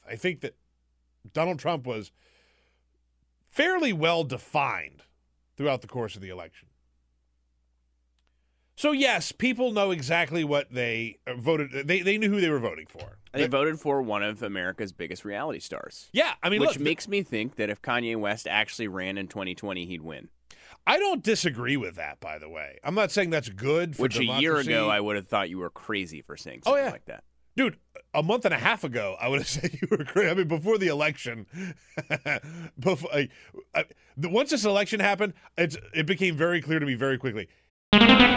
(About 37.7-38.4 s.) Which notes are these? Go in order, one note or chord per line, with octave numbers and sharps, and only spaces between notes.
G#3
A#3
C4
B3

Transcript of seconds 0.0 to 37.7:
I think that Donald Trump was fairly well defined throughout the course of the election. So yes, people know exactly what they uh, voted. They they knew who they were voting for. They voted for one of America's biggest reality stars. Yeah, I mean, which look, makes me think that if Kanye West actually ran in 2020, he'd win. I don't disagree with that. By the way, I'm not saying that's good. For Which a year ago, I would have thought you were crazy for saying Oh, something yeah. like that. Dude, a month and a half ago, I would have said you were crazy. I mean, before the election, before I, I, the, once this election happened, it's, it became very clear to me very quickly.